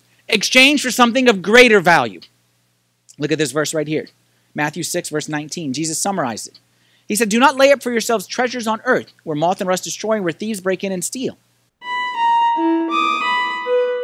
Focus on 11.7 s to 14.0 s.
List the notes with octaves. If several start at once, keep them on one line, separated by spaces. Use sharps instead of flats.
B5
A#5
E4
D6 D#6
B5
B4